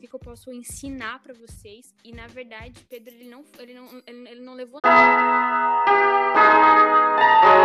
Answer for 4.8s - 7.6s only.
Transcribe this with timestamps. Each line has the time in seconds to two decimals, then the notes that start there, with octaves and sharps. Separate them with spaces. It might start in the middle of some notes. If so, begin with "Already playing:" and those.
4.84 B3 G#4 E5 A#5
5.87 G4
6.34 G#3 D#4 G#4
7.17 A5 A#5
7.42 F#3 G#3 G#4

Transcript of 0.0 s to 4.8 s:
o que, que eu posso ensinar para vocês? E na verdade, Pedro, ele não, ele não, ele, ele não levou